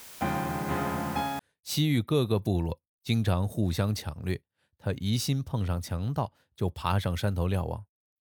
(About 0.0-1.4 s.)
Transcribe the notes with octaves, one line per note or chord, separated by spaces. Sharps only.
E1 D#2 C#3 F3 G#3 G5
E1 D2 C#3 F3 G#3
C#3 G#5